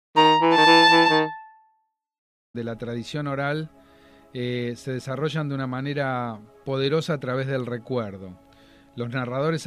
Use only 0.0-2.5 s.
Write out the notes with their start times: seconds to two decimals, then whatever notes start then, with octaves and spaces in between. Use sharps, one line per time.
0.17 D#3 A#5
0.42 E3
0.53 D#3 A5
0.66 E3
0.91 E3
1.10 D#3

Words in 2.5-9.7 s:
de la tradición oral eh, se desarrollan de una manera poderosa a través del recuerdo. Los narradores